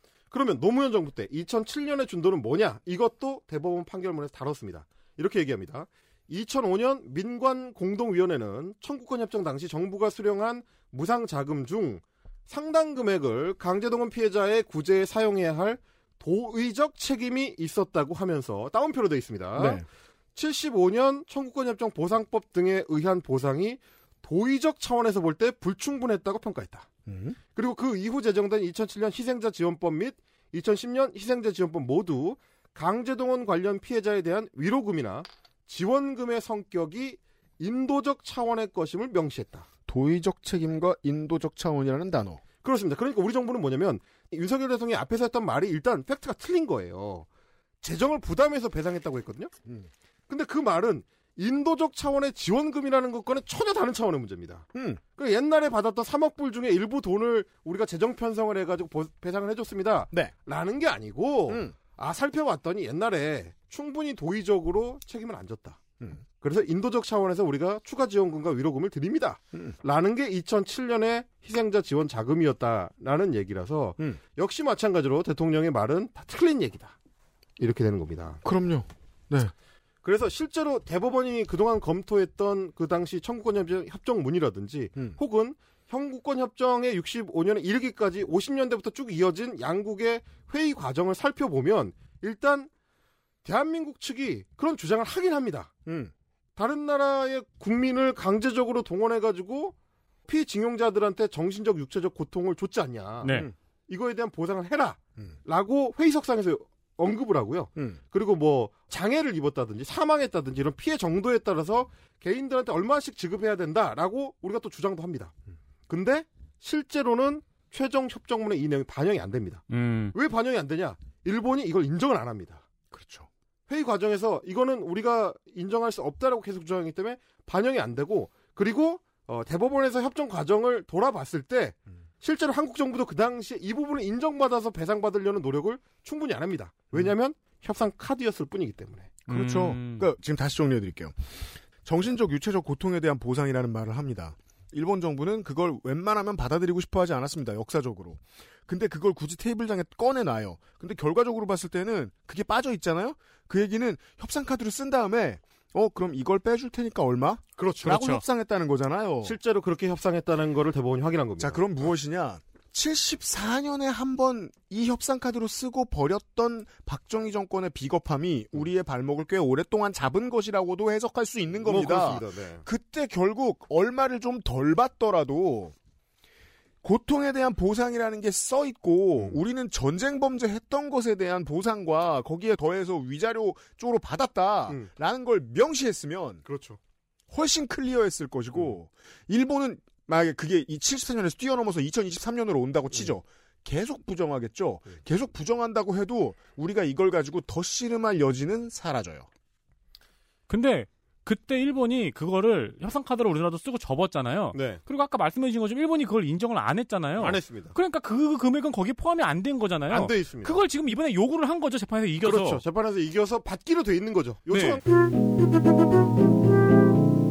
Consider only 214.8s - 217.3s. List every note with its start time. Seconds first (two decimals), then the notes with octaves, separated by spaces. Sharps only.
214.86 B2 F4
215.13 G#3 B3 D#4
215.38 B2 F4
215.52 E4
215.64 G#3 B3 D#4 E4
215.78 E4
215.91 A#2 F#4
216.17 F3 G#3 C4 E4 G4
216.43 A#2 G4
216.68 F3 G#3 C4 E4
216.95 D3